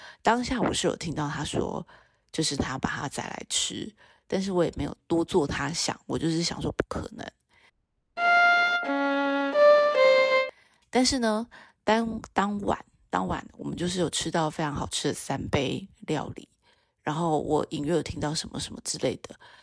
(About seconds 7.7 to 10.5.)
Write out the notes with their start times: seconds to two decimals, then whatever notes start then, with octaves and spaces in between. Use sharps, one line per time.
8.21 F5
8.86 C#4
9.56 D5
9.97 C5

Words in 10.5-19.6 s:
但是呢，当当晚。当晚我们就是有吃到非常好吃的三杯料理，然后我隐约有听到什么什么之类的，